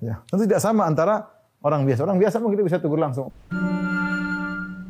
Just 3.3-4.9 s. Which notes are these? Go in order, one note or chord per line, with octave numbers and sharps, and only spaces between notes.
F3 F#3 D4 F6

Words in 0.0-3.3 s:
Ya. Tentu tidak sama antara orang biasa. Orang biasa mungkin bisa tegur langsung.